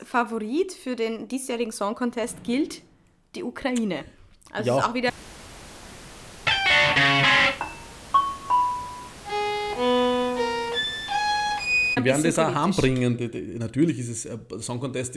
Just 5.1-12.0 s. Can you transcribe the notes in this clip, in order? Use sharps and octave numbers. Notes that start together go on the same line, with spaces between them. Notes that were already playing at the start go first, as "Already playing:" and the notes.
G5 A5
D4 F#4
C#3
C4 C#4
A#5
C#6
B5
G#4
B3
A#4
A6
G#5
D#7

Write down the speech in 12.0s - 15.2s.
ein die werden das auch heimbringen. Natürlich ist es, äh, Song Contest